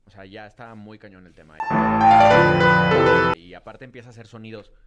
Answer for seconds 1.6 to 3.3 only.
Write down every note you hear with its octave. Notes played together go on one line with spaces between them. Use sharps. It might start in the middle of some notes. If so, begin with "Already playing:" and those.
Already playing: A5
A1 A2 E3
G5
F5
D5
F2 D3 F3 B4
B4
F2 C3 E3 A4
B4